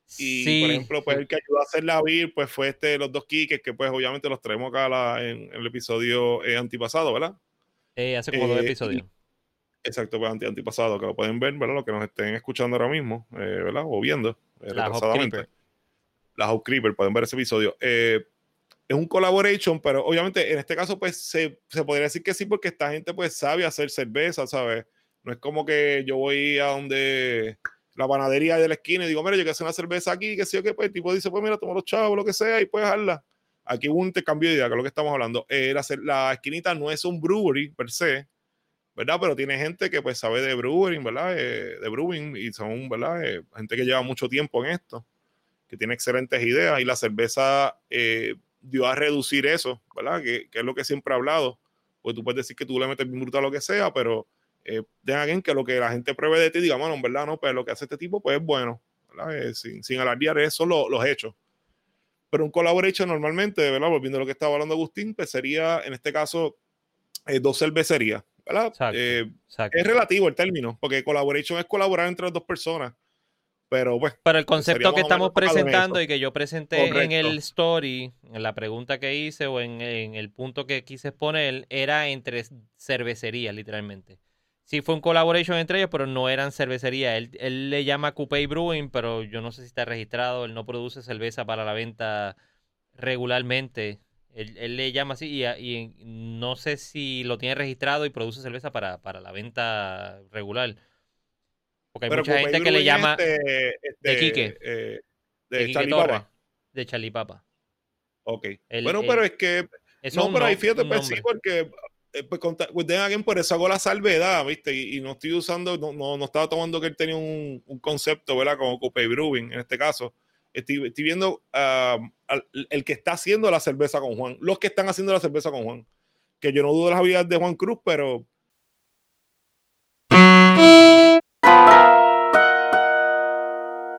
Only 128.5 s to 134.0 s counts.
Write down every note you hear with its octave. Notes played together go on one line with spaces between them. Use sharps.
F#3
E4
F3 B3 B4 B5
A#4 E5
D#5 F#5
F#5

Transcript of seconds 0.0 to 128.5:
Y por ejemplo, pues el que ayudó a hacer la vir, pues fue este, los dos kikes, que pues obviamente los traemos acá en, el episodio eh, antipasado, ¿verdad? Eh, hace como dos eh, episodios. exacto, pues anti antipasado, que lo pueden ver, ¿verdad? Los que nos estén escuchando ahora mismo, ¿verdad? O viendo, la retrasadamente. La House Creeper, pueden ver ese episodio. es un collaboration, pero obviamente en este caso, pues se, se podría decir que sí, porque esta gente pues sabe hacer cerveza, ¿sabes? No es como que yo voy a donde la panadería de la esquina y digo, mira, yo quiero hacer una cerveza aquí, que sé yo qué, pues el tipo dice, pues mira, toma los chavos, lo que sea, y puedes dejarla. Aquí hubo un intercambio de idea, que es lo que estamos hablando. Eh, la, la, esquinita no es un brewery per se, ¿verdad? Pero tiene gente que pues sabe de brewing, ¿verdad? Eh, de brewing y son, ¿verdad? Eh, gente que lleva mucho tiempo en esto, que tiene excelentes ideas y la cerveza dio a reducir eso, ¿verdad? Que, que, es lo que siempre he hablado. Pues tú puedes decir que tú le metes bien brutal lo que sea, pero eh, de alguien que lo que la gente pruebe de ti diga, bueno, en verdad no, pero lo que hace este tipo pues es bueno, eh, sin, sin alardear eso lo, los hechos. Pero un collaboration normalmente, ¿verdad? Volviendo a lo que estaba hablando Agustín, pues sería en este caso eh, dos cervecerías, ¿verdad? Es relativo el término, porque collaboration es colaborar entre dos personas. Pero pues. Pero el concepto que estamos presentando y que yo presenté en el story, en la pregunta que hice o en, en, el punto que quise exponer, era entre cervecerías, literalmente sí fue un collaboration entre ellos, pero no eran cervecería. Él, él le llama Coupé Brewing, pero yo no sé si está registrado. Él no produce cerveza para la venta regularmente. Él, él le llama así y, y no sé si lo tiene registrado y produce cerveza para, para la venta regular. Porque hay Pero mucha Coupé gente que le llama este- este, de Quique. eh, de de Charlie Torres, Papa. de Chalipapa. Ok. El- bueno, el- pero es que Eso no, pero ahí fíjate, pues sí, porque pues, ta- pues, then again, por eso hago la salvedad, ¿viste? Y, y no estoy usando, no, no, no estaba tomando que él tenía un, un concepto, ¿verdad? Como Coupe Brewing, en este caso. Estoy, estoy viendo ah, al- el que está haciendo la cerveza con Juan, los que están haciendo la cerveza con Juan. Que yo no dudo las habilidades de Juan Cruz, pero,